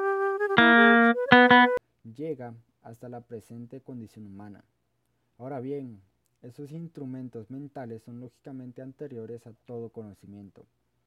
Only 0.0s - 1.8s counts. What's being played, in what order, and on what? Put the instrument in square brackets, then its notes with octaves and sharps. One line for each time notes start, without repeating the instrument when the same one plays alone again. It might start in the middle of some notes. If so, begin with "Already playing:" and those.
Already playing: [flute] G4
G#4
G4
[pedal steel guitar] A#3 [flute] E4
[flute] G#4
B4
C#5
[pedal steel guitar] B3 [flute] B4
[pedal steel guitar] B3